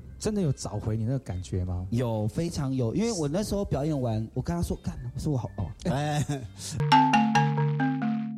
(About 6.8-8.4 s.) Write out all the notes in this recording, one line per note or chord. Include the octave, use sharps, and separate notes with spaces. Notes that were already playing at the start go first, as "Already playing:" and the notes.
Already playing: D3
C4 A5
A3 G#5
D3 G#5
D3
C4
A3